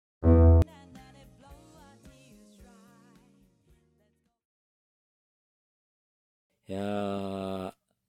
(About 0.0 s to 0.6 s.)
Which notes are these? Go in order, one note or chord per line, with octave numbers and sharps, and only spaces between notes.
E2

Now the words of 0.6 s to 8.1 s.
いやー、